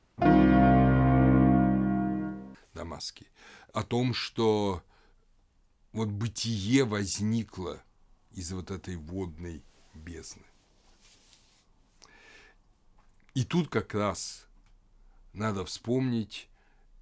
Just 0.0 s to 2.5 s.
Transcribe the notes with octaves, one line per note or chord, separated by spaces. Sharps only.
C2 D#3 F4